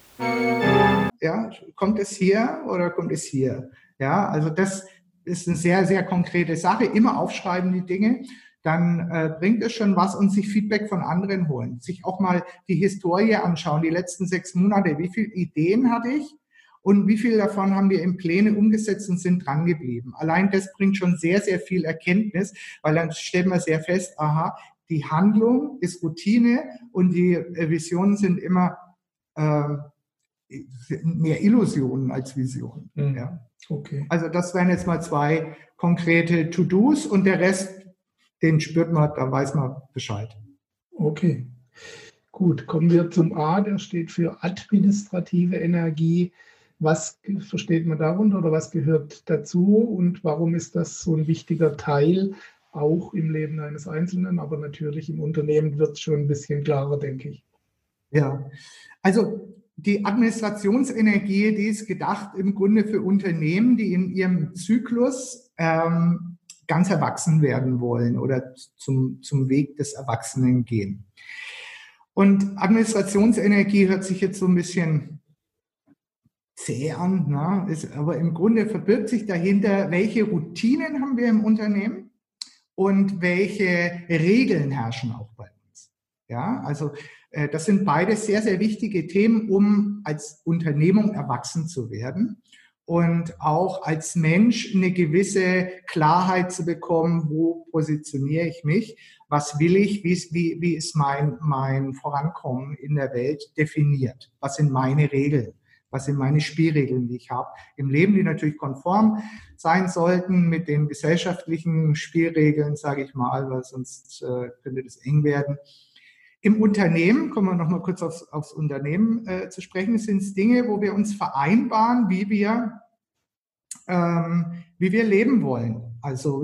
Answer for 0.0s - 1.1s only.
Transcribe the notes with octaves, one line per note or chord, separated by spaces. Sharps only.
B2 A#3 C#7
E2 C3 G3 G#4 A5 A6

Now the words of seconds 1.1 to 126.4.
Ja, kommt es hier oder kommt es hier? Ja, also das ist eine sehr, sehr konkrete Sache. Immer aufschreiben die Dinge. Dann äh, bringt es schon was und sich Feedback von anderen holen. Sich auch mal die Historie anschauen, die letzten sechs Monate. Wie viele Ideen hatte ich? Und wie viel davon haben wir in Pläne umgesetzt und sind dran geblieben? Allein das bringt schon sehr, sehr viel Erkenntnis, weil dann stellt man sehr fest, aha, die Handlung ist Routine und die äh, Visionen sind immer mehr Illusionen als Visionen. Mhm. Ja. Okay. Also das wären jetzt mal zwei konkrete To-Dos und der Rest, den spürt man, da weiß man Bescheid. Okay. Gut, kommen wir zum A, der steht für administrative Energie. Was versteht man darunter oder was gehört dazu und warum ist das so ein wichtiger Teil auch im Leben eines Einzelnen, aber natürlich im Unternehmen wird es schon ein bisschen klarer, denke ich. Ja, also die Administrationsenergie, die ist gedacht im Grunde für Unternehmen, die in ihrem Zyklus ähm, ganz erwachsen werden wollen oder zum, zum Weg des Erwachsenen gehen. Und Administrationsenergie hört sich jetzt so ein bisschen zäh an, ne? ist, aber im Grunde verbirgt sich dahinter, welche Routinen haben wir im Unternehmen und welche Regeln herrschen auch bei uns. Ja, also das sind beide sehr, sehr wichtige Themen, um als Unternehmung erwachsen zu werden und auch als Mensch eine gewisse Klarheit zu bekommen, wo positioniere ich mich, was will ich, wie ist, wie, wie ist mein, mein Vorankommen in der Welt definiert, was sind meine Regeln was sind meine Spielregeln, die ich habe im Leben, die natürlich konform sein sollten mit den gesellschaftlichen Spielregeln, sage ich mal, weil sonst äh, könnte das eng werden. Im Unternehmen, kommen wir nochmal kurz aufs, aufs Unternehmen äh, zu sprechen, sind es Dinge, wo wir uns vereinbaren, wie wir, ähm, wie wir leben wollen, also